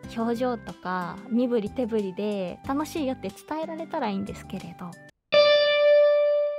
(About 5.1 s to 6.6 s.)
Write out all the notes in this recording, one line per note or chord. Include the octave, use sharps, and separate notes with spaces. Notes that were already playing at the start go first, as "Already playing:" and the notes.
D5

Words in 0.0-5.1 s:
表情とか身振り手振りで楽しいよって伝えられたらいいんですけれど